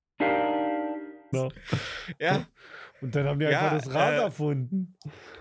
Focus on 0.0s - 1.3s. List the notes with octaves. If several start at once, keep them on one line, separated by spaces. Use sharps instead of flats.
D4 D#4 G4 A#4 F5